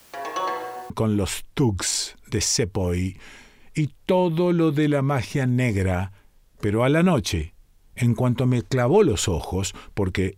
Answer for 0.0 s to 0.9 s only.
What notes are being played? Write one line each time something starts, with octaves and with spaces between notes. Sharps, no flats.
C#3
D#3
F#3
B2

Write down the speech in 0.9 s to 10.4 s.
con los Tugs de Sepoy y todo lo de la magia negra, pero a la noche, en cuanto me clavó los ojos, porque